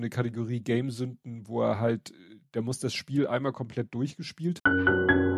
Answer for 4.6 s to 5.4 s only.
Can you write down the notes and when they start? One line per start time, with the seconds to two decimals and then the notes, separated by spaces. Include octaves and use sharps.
4.65 F#2 F#6
4.87 F#3 F#6
5.09 F#2 G#6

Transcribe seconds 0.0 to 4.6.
eine Kategorie Gamesünden, wo er halt, der muss das Spiel einmal komplett durchgespielt